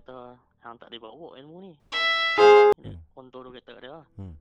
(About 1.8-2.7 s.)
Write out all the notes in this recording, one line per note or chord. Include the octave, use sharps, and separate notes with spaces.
E5
G#4 C5 F5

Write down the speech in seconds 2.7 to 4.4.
Dia, Hmm. orang tu kata kat dia, Hmm.